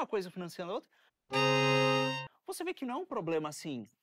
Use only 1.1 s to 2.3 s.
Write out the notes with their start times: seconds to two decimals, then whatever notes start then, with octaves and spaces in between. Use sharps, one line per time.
1.33 C#3 C4 G#4 C5 A#5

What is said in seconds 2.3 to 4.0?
Você vê que não é um problema assim,